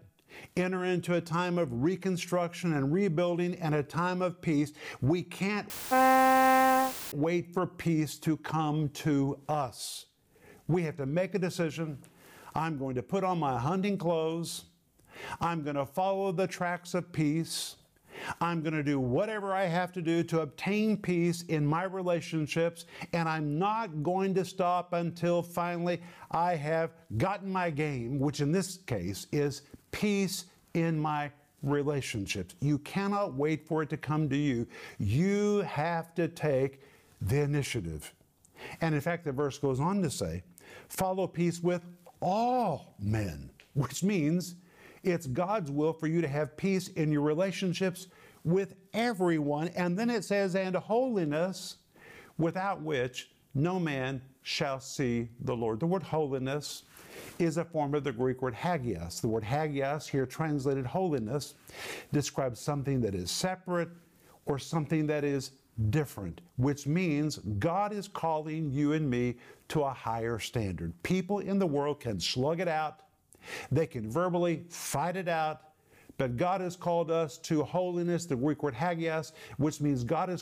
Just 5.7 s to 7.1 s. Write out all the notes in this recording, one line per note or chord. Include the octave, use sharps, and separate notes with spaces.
C4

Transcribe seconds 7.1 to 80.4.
wait for peace to come to us. We have to make a decision. I'm going to put on my hunting clothes. I'm going to follow the tracks of peace. I'm going to do whatever I have to do to obtain peace in my relationships, and I'm not going to stop until finally I have gotten my game, which in this case is peace in my relationships. You cannot wait for it to come to you. You have to take the initiative. And in fact, the verse goes on to say, follow peace with all men, which means it's God's will for you to have peace in your relationships with everyone. And then it says, and holiness, without which no man shall see the Lord. The word holiness is a form of the Greek word hagios. The word hagios, here translated holiness, describes something that is separate or something that is different, which means God is calling you and me to a higher standard. People in the world can slug it out, they can verbally fight it out. But God has called us to holiness, the Greek word hagios, which means God has